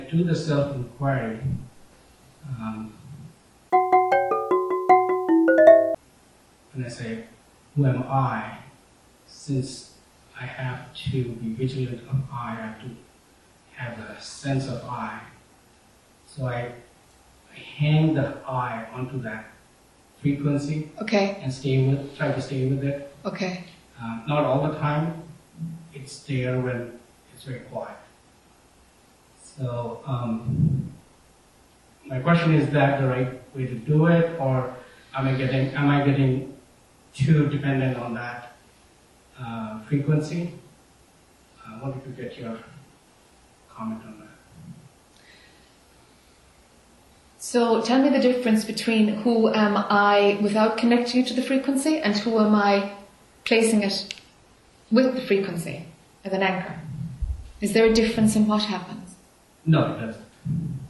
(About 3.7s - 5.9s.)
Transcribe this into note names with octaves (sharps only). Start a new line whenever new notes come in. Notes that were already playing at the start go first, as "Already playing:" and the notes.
F#4 F#5
F#4 F#5
C#5 G5
A4
F#4
F#4
F#4 F#5
F#4
E4
C5
D#5
G4 E5